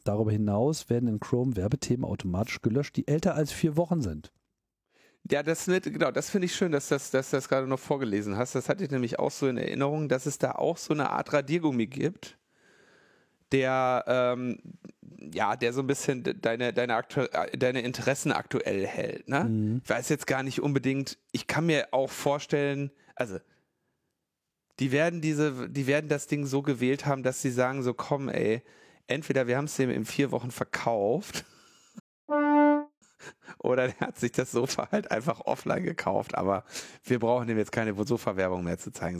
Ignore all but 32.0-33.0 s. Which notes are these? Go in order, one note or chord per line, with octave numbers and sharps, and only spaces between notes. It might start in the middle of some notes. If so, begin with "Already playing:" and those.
D4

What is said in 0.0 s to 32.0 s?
Darüber hinaus werden in Chrome Werbethemen automatisch gelöscht, die älter als vier Wochen sind. Ja, das wird, genau, das finde ich schön, dass, das, dass du das gerade noch vorgelesen hast. Das hatte ich nämlich auch so in Erinnerung, dass es da auch so eine Art Radiergummi gibt, der ähm, ja, der so ein bisschen deine deine aktu deine Interessen aktuell hält. Ne? Mhm. Ich weiß jetzt gar nicht unbedingt. Ich kann mir auch vorstellen, also die werden diese, die werden das Ding so gewählt haben, dass sie sagen so, komm, ey, entweder wir haben es dem in vier Wochen verkauft